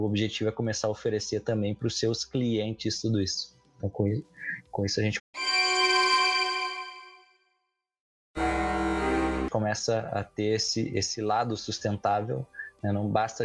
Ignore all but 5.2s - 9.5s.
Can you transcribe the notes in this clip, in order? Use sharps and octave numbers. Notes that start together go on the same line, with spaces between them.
F#4 C6 G6 D7
C2 G#2 D#3 E4 F#5
C4 G4